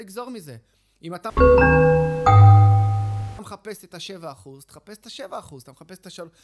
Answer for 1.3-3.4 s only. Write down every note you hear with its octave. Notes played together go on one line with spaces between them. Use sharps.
D2 C4 G4 B4
D#3 D4 A#5
G#2 F#5 G5 D#6